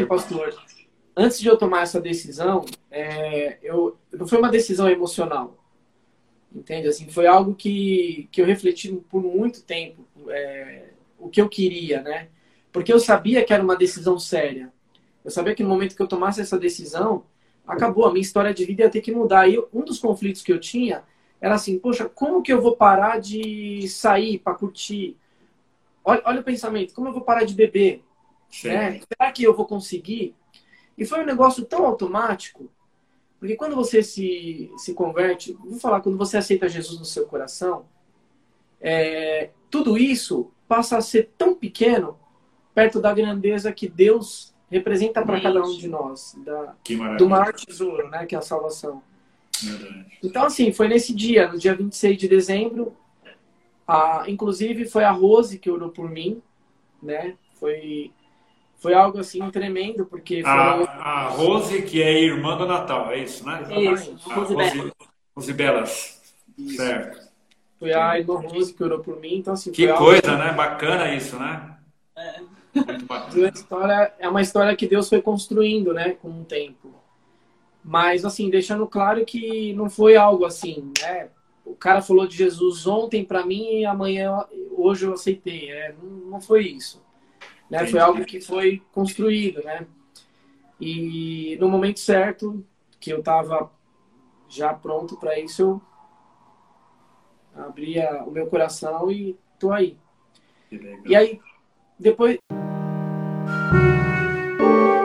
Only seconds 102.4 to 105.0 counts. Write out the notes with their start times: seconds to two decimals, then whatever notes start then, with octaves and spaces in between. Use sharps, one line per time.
102.50 D#3 G3
103.47 F6
103.71 D#2 C#3 F3 F#4
104.59 A3 D4 G4 A4 A#4 C#5 C#6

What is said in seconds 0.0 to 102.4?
pastor, antes de eu tomar essa decisão, é, eu, não foi uma decisão emocional. Entende? Assim, foi algo que, que eu refleti por muito tempo, é, o que eu queria, né? Porque eu sabia que era uma decisão séria. Eu sabia que no momento que eu tomasse essa decisão, acabou, a minha história de vida ia ter que mudar. E um dos conflitos que eu tinha era assim, poxa, como que eu vou parar de sair para curtir? Olha, olha o pensamento, como eu vou parar de beber? né? Será que eu vou conseguir? E foi um negócio tão automático, porque quando você se, se converte, vou falar, quando você aceita Jesus no seu coração, é, tudo isso passa a ser tão pequeno perto da grandeza que Deus representa para cada um de nós, da, Que maravilha. do maior tesouro, né, que é a salvação. Verdade. Então, assim, foi nesse dia, no dia 26 de dezembro. A, inclusive, foi a Rose que orou por mim, né? Foi, foi algo, assim, tremendo, porque foi... A, a Rose, que é irmã do Natal, é isso, né? Isso, A Rose Bela. Rose Belas. Isso. Certo. Foi a irmã Rose que orou por mim, então, assim... Que foi algo- coisa, né? Bacana isso, né? É. Muito bacana. a história é uma história que Deus foi construindo, né, com o tempo. Mas assim, deixando claro que não foi algo assim, né? O cara falou de Jesus ontem para mim e amanhã, hoje eu aceitei. É, não foi isso. Né? Foi algo que foi construído, né? E no momento certo, que eu estava já pronto para isso, eu abri a- o meu coração e tô aí. E aí, depois,